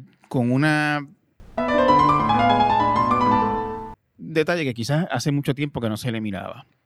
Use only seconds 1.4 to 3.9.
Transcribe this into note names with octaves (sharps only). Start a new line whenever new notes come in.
B3 E5
D5
D4 C5
D3 B5
C6
D3
D6
A2 C6
G#5
B3 F5
G#3 G#5
G#5
A2 A5
D4 B5
B2 C6
B3 D6
B5
G#2
A5
A3